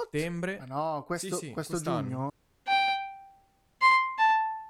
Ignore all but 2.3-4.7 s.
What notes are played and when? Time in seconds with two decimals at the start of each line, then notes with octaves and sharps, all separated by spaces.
2.68 G5
3.81 C6
4.18 A5